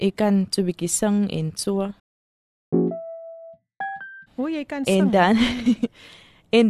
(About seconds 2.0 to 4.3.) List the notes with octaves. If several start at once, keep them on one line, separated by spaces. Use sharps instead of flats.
F3 A#3 C#4 E4 F#4 G#4
E5
G5 G#6
G6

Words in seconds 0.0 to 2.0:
ek kan so 'n bietjie sing en so.